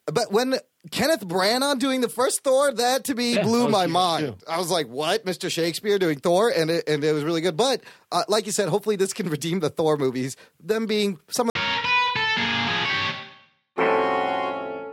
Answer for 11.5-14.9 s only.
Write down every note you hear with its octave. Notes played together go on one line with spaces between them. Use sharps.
A#4 C#5
B4
A4
A#3 G#4
F3 G#4
G4 C#5
F2 A2 G3 C#4 F#4 A4 C6 E6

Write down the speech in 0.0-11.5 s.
But when Kenneth Branagh doing the first Thor, that to me Yeah, blew my mind. too. I was like, "What, Mr. Shakespeare doing Thor?" And it, and it was really good. But uh, like you said, hopefully this can redeem the Thor movies, them being some